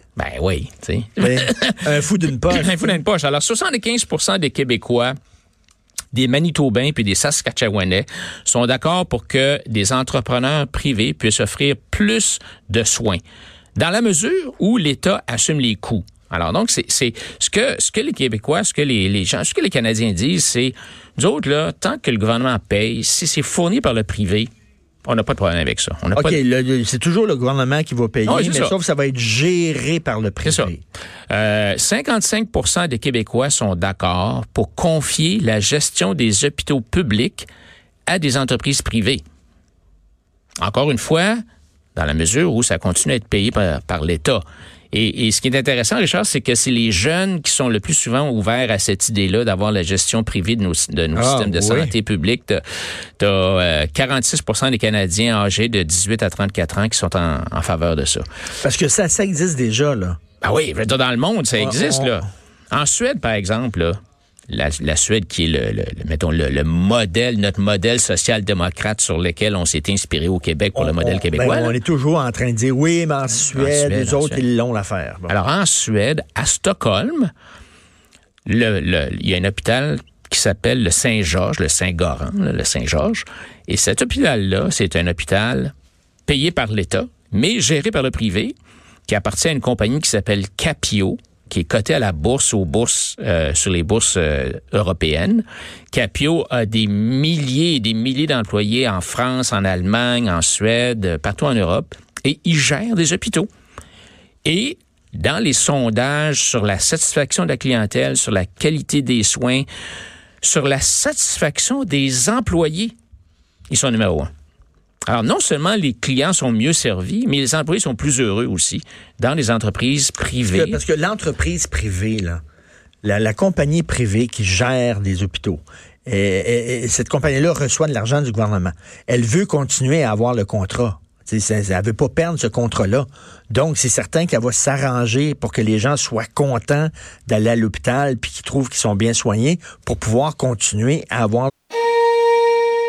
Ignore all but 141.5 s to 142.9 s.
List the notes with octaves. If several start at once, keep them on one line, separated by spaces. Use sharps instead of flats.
A#4